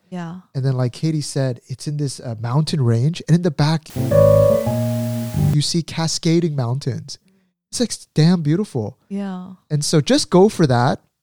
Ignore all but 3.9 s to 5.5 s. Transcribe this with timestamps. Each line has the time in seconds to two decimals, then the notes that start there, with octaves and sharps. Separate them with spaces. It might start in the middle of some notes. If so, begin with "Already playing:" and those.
3.96 A2 C3
4.11 G#1 B4 C#5 D5
4.50 A3
4.66 A#2 D#5 G#5
5.34 D1 G1 G3